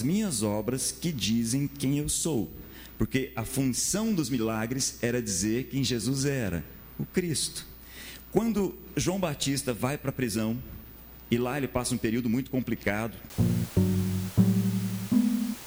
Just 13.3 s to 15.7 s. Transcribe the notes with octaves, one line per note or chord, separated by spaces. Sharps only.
G1 A#2 F3
F#1 G2 F#3
A2 F#3 G3
G#3 A3 B3